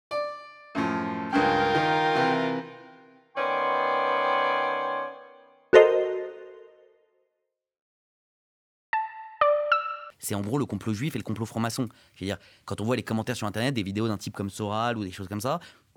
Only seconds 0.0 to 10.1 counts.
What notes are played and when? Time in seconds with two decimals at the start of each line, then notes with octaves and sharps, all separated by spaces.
0.11 D5
0.75 F#2 A2 F3
1.33 C#2 G2 C#3 F4 A#4 G5
1.75 D#3
2.15 C3 E3
3.37 D#3 B3 C#4 D5 G5 C6
5.73 F#4 A4 A#4 C5 D#5
8.93 A5
9.41 D5
9.72 E6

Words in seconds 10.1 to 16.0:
C'est en gros le complot juif et le complot franc-maçon. Dire, quand on voit les commentaires sur Internet, des vidéos d'un type comme Soral ou des choses comme ça,